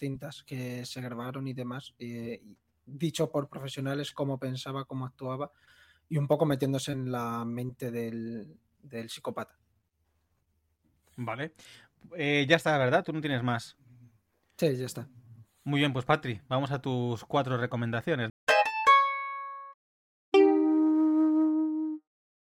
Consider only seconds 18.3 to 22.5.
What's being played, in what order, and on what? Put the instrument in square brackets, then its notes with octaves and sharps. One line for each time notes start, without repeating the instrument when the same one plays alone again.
[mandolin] C5 D#5 E5 G#5
A5
C#5
[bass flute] D#4 [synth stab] G4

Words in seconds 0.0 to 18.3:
cintas que se grabaron y demás, dicho por profesionales cómo pensaba, cómo actuaba y un poco metiéndose en la mente del, del psicópata. Vale. Eh, ya está, ¿verdad? Tú no tienes más. Sí, ya está. Muy bien, pues Patri, vamos a tus cuatro recomendaciones,